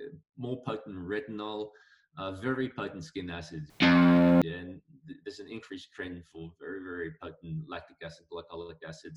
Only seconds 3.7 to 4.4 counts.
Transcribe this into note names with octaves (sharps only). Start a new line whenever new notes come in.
F2